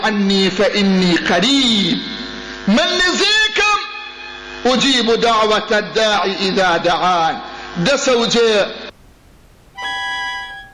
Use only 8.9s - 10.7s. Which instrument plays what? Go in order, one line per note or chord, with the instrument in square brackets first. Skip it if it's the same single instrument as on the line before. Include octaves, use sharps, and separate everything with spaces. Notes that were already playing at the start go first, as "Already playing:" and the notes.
[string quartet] G5 G#6 [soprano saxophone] B5